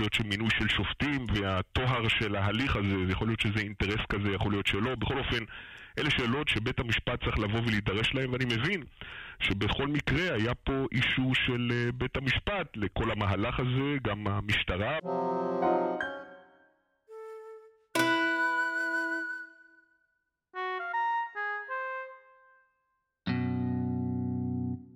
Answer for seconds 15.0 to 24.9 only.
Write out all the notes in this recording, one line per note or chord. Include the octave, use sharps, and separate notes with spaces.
C3 F3 F#3
D#4 F4 F#5
C#4 G6
A4
E4 B4 F#6
F#4
F5
A#5
G#4
C5
F#2 B2